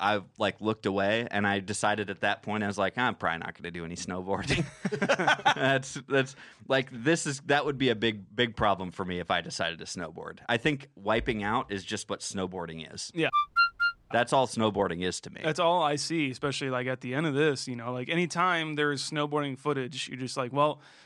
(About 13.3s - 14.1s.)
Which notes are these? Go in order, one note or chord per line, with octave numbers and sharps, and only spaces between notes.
D6
F6
F6